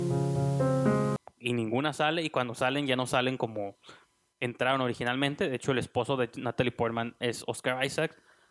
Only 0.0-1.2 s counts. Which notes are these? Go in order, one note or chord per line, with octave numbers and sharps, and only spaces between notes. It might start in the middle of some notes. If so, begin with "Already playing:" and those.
Already playing: C#3 F3
C#3
C#3
C4
G#3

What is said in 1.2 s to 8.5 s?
y ninguna sale y cuando salen ya no salen como entraron originalmente. De hecho el esposo de Natalie Portman es Oscar Isaac.